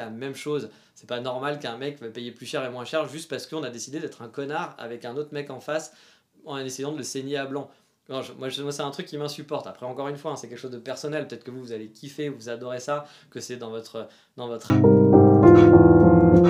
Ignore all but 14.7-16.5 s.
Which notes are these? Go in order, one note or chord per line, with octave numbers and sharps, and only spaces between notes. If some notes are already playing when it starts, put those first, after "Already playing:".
Already playing: G#2 C3
G3 A#4
G#2 G4
E2 F4
E2
F3
F3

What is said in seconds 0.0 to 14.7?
la même chose. C'est pas normal qu'un mec va payer plus cher et moins cher juste parce qu'on a décidé d'être un connard avec un autre mec en face en essayant de le saigner à blanc. Moi, c'est un truc qui m'insupporte. Après, encore une fois, hein, c'est quelque chose de personnel. Peut-être que vous, vous allez kiffer, vous adorez ça, que c'est dans votre, dans votre